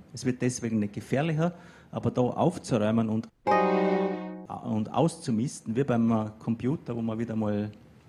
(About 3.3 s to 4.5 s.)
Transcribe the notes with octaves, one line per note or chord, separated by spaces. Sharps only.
F#3 G3 D#4 E4 F#4 C5 D#5 G#5